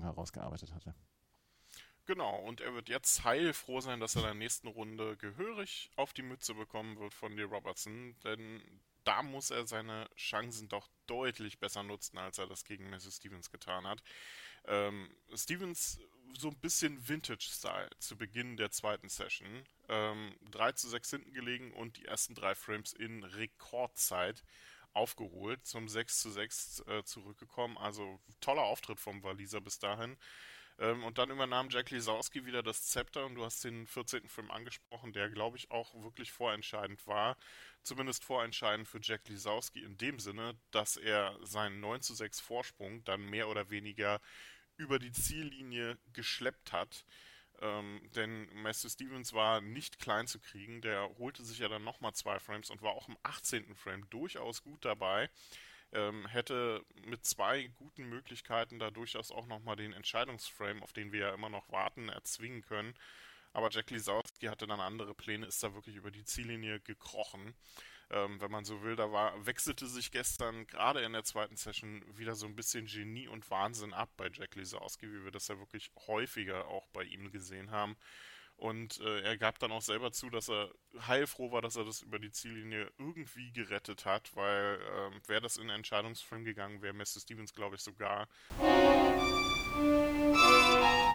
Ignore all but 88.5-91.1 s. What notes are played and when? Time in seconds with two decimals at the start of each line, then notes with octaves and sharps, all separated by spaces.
88.61 C4 C#4 D#4 F4 F#4
89.20 D6
89.73 D4
90.35 B3 F4 D6 E6
90.81 G#5 A#5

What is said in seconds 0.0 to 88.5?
herausgearbeitet hatte. Genau, und er wird jetzt heilfroh sein, dass er in der nächsten Runde gehörig auf die Mütze bekommen wird von Lee Robertson, denn da muss er seine Chancen doch deutlich besser nutzen, als er das gegen Matthew Stevens getan hat. Ähm, Stevens so ein bisschen Vintage-Style zu Beginn der zweiten Session. Ähm, 3 zu 6 hinten gelegen und die ersten drei Frames in Rekordzeit aufgeholt, zum 6 zu 6 äh, zurückgekommen. Also toller Auftritt vom Waliser bis dahin. Ähm, und dann übernahm Jack Lisowski wieder das Zepter und du hast den 14. Film angesprochen, der glaube ich auch wirklich vorentscheidend war. Zumindest vorentscheidend für Jack Lisowski in dem Sinne, dass er seinen 9 zu 6 Vorsprung dann mehr oder weniger über die Ziellinie geschleppt hat. Ähm, denn Matthew Stevens war nicht klein zu kriegen. Der holte sich ja dann nochmal zwei Frames und war auch im 18. Frame durchaus gut dabei ähm, hätte mit zwei guten Möglichkeiten da durchaus auch nochmal den Entscheidungsframe, auf den wir ja immer noch warten, erzwingen können. Aber Jack Lisowski hatte dann andere Pläne, ist da wirklich über die Ziellinie gekrochen. Ähm, wenn man so will, da war, wechselte sich gestern gerade in der zweiten Session wieder so ein bisschen Genie und Wahnsinn ab bei Jack Lisowski, wie wir das ja wirklich häufiger auch bei ihm gesehen haben. Und äh, er gab dann auch selber zu, dass er heilfroh war, dass er das über die Ziellinie irgendwie gerettet hat, weil ähm, wäre das in Entscheidungsframe gegangen, wäre Matthew Stevens, glaube ich, sogar,